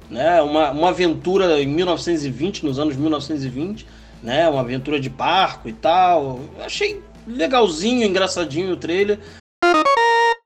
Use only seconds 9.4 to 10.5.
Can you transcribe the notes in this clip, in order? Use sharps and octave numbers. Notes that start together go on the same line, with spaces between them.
F4
D#4
C#5
A#4